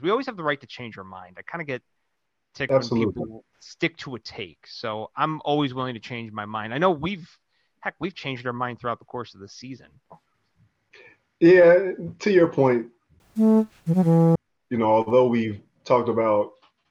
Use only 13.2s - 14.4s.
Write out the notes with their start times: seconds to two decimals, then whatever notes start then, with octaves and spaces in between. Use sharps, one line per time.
13.37 A3
13.87 E3
13.95 F#3
14.04 E3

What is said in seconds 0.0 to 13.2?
We always have the right to change our mind. I kind of get ticked Absolutely. when people stick to a take. So I'm always willing to change my mind. I know we've heck we've changed our mind throughout the course of the season. Yeah, to your point,